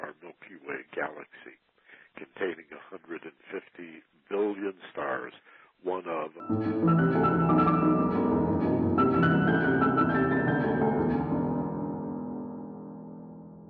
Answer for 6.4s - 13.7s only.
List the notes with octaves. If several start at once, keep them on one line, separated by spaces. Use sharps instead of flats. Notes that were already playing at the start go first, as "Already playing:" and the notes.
Already playing: E6
A2
A2
E3 E6
C3 F#6
D2
E6
E3
B1 D6
E6
B1 D6
B1
E1
E1
E2
F#1
B2
F#1
C3 E6
E3 E6
F#6
C2
D2 G6
C3 F#6
D2 E6
E2 E6
G6
C3 A6
E1 A6
D3 G6
D2
D2
E2
D3
E1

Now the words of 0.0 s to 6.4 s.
our Milky Way galaxy, containing 150 billion stars, one of